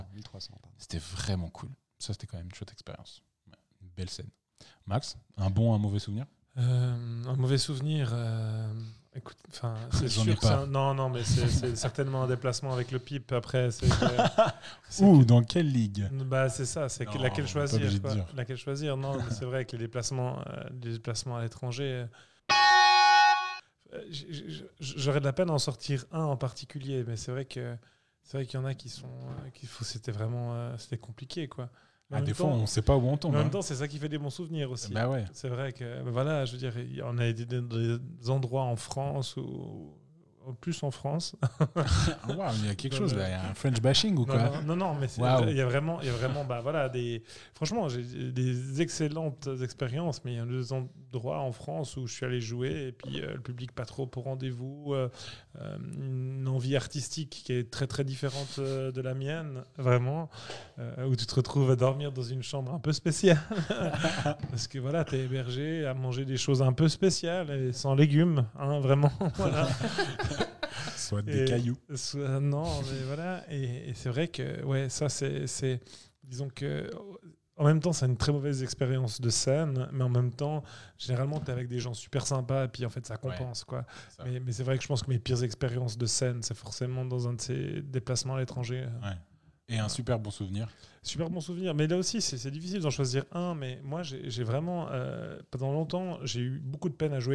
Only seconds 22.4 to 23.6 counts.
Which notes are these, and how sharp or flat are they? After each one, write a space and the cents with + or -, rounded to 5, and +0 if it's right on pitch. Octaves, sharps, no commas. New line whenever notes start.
F#4 +0 G#5 +0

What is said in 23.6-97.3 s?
euh, j'aurais de la peine à en sortir un en particulier, mais c'est vrai que c'est vrai qu'il y en a qui sont, euh, faut, c'était vraiment, euh, c'était compliqué, quoi. Même des fois, on sait pas où on tombe. en même hein. temps, c'est ça qui fait des bons souvenirs aussi. Bah ouais. C'est vrai que, ben voilà, je veux dire, on a des, des- endroits en France ou en plus en France. Ah, waouh, il y a quelque chose là. Il y a un French bashing ou quoi non, non, non, mais il y a vraiment, il y a vraiment, bah voilà, des. Franchement, j'ai des excellentes expériences, mais il y a deux endroits en France où je suis allé jouer et puis euh, le public pas trop pour rendez-vous, euh, euh, une envie artistique qui est très très différente de la mienne, vraiment, euh, où tu te retrouves à dormir dans une chambre un peu spéciale parce que voilà, tu es hébergé à manger des choses un peu spéciales et sans légumes, hein, vraiment, voilà. Soit des Et- cailloux. Soit- non, mais voilà. Et, et c'est vrai que, ouais, ça, c'est. c'est- Disons que. En même temps, c'est une très mauvaise expérience de scène, mais en même temps, généralement, tu es avec des gens super sympas, et puis en fait, ça compense. quoi. ça. Mais, mais c'est vrai que je pense que mes pires expériences de scène, c'est forcément dans un de ces déplacements à l'étranger. Ouais. Et un super bon souvenir. Super bon souvenir. Mais là aussi, c'est c'est difficile d'en choisir un. Mais moi, j'ai j'ai vraiment, euh, pendant longtemps, j'ai eu beaucoup de peine à jouer